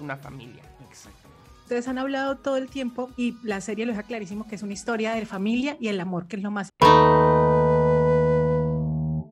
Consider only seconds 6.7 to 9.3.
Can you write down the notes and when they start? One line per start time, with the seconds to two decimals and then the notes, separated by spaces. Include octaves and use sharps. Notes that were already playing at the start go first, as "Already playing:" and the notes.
6.82 D#2 A3 D#4 B4 B5